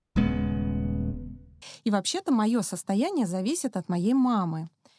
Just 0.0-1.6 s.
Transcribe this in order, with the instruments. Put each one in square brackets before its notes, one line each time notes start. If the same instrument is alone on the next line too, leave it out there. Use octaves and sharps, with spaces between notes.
[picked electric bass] D#1 C#3 G#3 B3